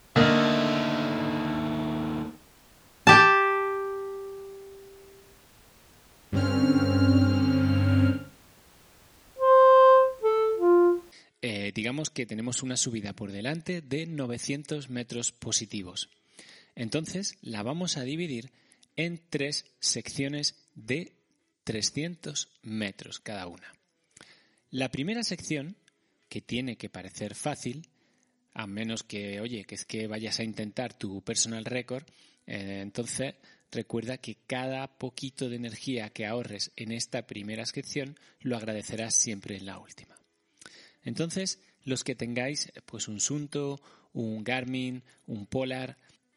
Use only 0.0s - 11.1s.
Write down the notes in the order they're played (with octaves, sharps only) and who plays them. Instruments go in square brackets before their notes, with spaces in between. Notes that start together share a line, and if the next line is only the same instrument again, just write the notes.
[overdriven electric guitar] D#2 A3 [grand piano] D3 D#5 [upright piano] A#3
[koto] G4 A5
[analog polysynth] G2 D3 C4 C#4 F6
[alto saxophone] C5
A4
F4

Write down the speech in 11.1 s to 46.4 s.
Eh, digamos que tenemos una subida por delante de 900 metros positivos. Entonces la vamos a dividir en tres secciones de 300 metros cada una. La primera sección, que tiene que parecer fácil, a menos que, oye, que es que vayas a intentar tu personal record, eh, entonces recuerda que cada poquito de energía que ahorres en esta primera sección lo agradecerás siempre en la última. Entonces, los que tengáis pues un Sunto, un Garmin, un Polar,